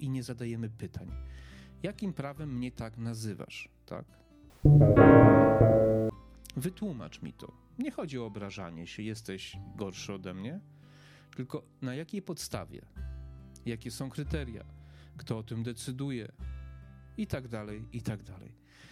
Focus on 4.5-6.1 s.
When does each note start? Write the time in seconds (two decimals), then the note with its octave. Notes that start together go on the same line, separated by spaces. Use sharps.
4.65 D3
4.81 G#2
4.96 A2 D#3 G#3 C#4
5.09 A#2
5.23 A2
5.61 A2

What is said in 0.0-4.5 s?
i nie zadajemy pytań. Jakim prawem mnie tak nazywasz, tak?